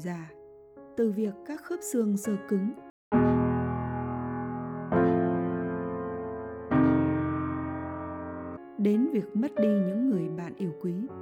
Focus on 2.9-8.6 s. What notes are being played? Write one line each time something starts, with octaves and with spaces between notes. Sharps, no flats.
E2 B2 G#3
A2 F3 A3 C4 F4
F2 C3 D#3